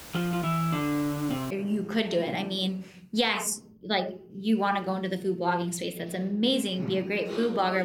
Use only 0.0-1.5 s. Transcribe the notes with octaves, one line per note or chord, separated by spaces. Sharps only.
F3 F4
F4
E3 E4
D3 D4
C3 C4